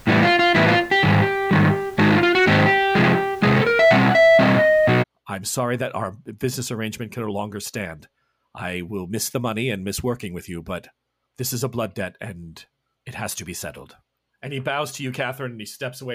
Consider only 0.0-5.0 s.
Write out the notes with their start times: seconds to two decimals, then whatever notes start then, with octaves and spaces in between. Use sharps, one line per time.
0.07 A2 E3 G3 B3
0.23 F4
0.39 F4
0.55 A2 E3 G3 B3 E4
0.67 F4
0.91 G4
1.03 G#2 D#3 G3
1.51 G#2 D#3 G3
1.98 G#2 D#3 G#3 D#4 F#4
2.10 F4
2.23 F4
2.35 F#4
2.47 G#2 D#3 G#3 C4 D#4 G4
2.95 C3 F3 G#3
3.42 C3 F3 G#3 G#4
3.54 A4
3.66 A#4
3.79 E5
3.91 B2 G3 C4 F#5
4.15 E5
4.39 B2 G3 C4 D#5
4.87 B2 F#3